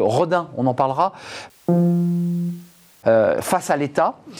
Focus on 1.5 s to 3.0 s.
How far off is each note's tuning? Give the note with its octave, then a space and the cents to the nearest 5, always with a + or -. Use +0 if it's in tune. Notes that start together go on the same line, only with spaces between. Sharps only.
F3 -15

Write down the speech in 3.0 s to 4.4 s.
face à l'État.